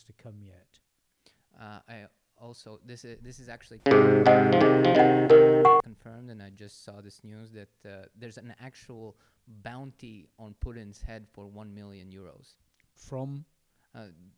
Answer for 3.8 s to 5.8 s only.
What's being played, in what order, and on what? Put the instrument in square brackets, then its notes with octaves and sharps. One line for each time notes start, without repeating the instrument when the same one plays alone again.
[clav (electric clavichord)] C#3
[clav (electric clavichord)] G#2 C3 [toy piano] G#4
[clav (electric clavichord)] G#2 C3 [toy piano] D#5 F#5
[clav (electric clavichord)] F3
[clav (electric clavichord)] C3 D#3 [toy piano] G#4
[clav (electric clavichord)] F3
[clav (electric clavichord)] C3 D#3 [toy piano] D#5 F#5
[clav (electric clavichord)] C3 D#3 [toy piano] A#4
[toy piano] F#5 C#6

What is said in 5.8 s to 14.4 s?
confirmed, and I just saw this news that uh, there's an actual bounty on Putin's head for one million euros. from Uh,